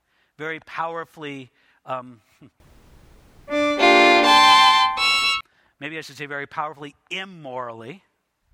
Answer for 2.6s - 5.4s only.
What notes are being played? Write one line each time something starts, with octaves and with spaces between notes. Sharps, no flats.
D4 D5
A#3 D4 F4 G4 A4
G5 A5 C6
C#6 E6 F6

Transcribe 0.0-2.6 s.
very powerfully, um,